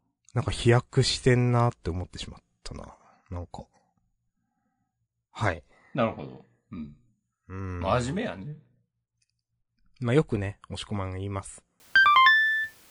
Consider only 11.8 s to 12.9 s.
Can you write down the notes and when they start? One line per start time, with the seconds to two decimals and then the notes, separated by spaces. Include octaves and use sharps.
11.95 G6
12.06 D6
12.16 C6
12.26 A6